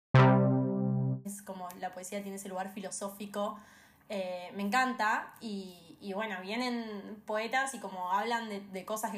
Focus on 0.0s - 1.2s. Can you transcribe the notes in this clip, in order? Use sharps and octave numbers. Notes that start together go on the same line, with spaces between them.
C3 G3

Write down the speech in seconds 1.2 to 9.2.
es como la poesía tiene ese lugar filosófico Eh, me encanta y, y, bueno, vienen poetas y como hablan de, de, cosas que